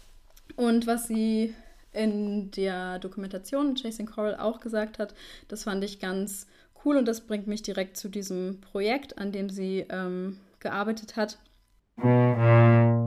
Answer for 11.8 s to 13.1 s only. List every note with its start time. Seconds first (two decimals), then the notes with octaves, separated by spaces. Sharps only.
12.01 B2
12.38 A#2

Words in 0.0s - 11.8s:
und was sie in der Dokumentation Chasing Coral auch gesagt hat, das fand ich ganz cool und das bringt mich direkt zu diesem Projekt, an dem sie ähm, gearbeitet hat